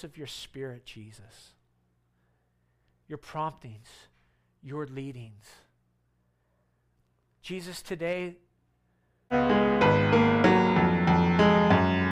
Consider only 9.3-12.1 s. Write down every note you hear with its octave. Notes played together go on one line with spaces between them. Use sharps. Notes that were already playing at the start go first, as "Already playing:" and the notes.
Already playing: C#2 B3
G#3
G#1 B4
A#3
F#3
F2
F2
G#3
F#2